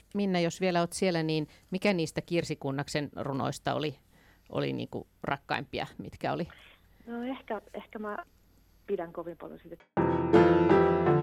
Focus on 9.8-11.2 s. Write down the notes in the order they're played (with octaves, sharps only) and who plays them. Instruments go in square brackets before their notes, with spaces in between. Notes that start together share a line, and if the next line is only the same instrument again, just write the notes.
[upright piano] F2 C3 E3
F2 E3 F4 A4
F2 E3 E4 G4
D3 F3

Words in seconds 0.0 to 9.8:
Minna, jos vielä olet siellä, niin mikä niistä Kirsikunnaksen runoista oli, oli niin kuin rakkaimpia, mitkä oli? No ehkä, ehkä mä pidän kovin paljon siitä